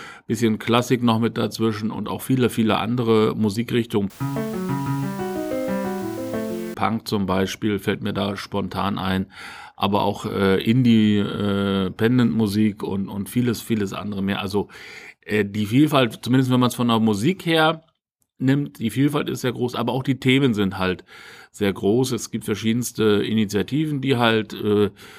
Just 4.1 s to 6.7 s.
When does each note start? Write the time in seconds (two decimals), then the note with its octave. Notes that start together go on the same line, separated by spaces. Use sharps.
4.20 C#3
4.36 A3
4.53 F#3
4.69 C#3
4.86 C#3
5.02 G3
5.19 F#4
5.35 D#4
5.51 C4
5.68 G3
5.85 F#4
6.01 A2
6.18 C4
6.33 A3
6.50 F3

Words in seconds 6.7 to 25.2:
Punk zum Beispiel fällt mir da spontan ein, aber auch äh, Indie-Pendant-Musik äh, und, und vieles, vieles andere mehr. Also äh, die Vielfalt, zumindest wenn man es von der Musik her nimmt, die Vielfalt ist sehr groß, aber auch die Themen sind halt sehr groß. Es gibt verschiedenste Initiativen, die halt äh,